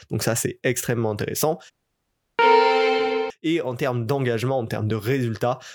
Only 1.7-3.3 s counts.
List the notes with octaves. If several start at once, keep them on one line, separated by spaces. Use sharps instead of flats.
C4 A4 A#4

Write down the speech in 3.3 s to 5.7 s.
Et en termes d'engagement, en termes de résultats,